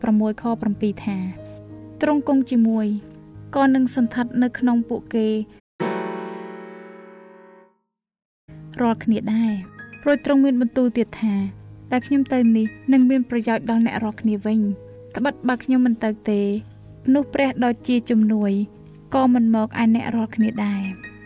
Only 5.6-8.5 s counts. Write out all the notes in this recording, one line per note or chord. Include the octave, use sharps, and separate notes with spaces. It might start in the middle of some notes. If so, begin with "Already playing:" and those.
E3 F#3 G3 A3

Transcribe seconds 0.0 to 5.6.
16ខ7ថា ទ្រង់គង់ជាមួយក៏នឹងសន្តិដ្ឋនៅក្នុងពួកគេ